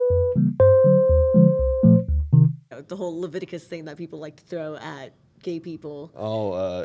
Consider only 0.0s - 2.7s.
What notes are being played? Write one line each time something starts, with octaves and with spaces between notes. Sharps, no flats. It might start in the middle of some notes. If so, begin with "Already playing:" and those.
Already playing: B4
F2
C#3 E3 G3 A#3
G2 C5
D3 F#3
D#2
D3 F3 G#3
C2
A#2 F3 A3
D2
C3 D#3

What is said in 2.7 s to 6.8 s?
know the whole Leviticus thing that people like to throw at gay people Oh, uh,